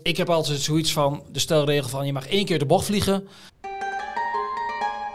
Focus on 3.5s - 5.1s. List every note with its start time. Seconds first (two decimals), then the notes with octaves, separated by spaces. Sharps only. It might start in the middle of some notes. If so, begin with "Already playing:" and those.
3.64 G4
3.81 G5
3.92 G5
3.99 D5 G#5
4.16 A#5
4.34 G#4 C6
4.57 A#5
4.69 D5
4.81 G#5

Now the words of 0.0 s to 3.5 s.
Ik heb altijd zoiets van, de stelregel van, je mag één keer de bocht vliegen.